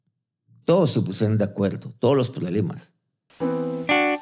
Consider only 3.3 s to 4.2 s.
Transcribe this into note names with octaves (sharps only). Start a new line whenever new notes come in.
E3 B3 C4
D4 F#4 G5 A5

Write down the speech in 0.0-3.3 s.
Todos se pusieran de acuerdo, todos los problemas.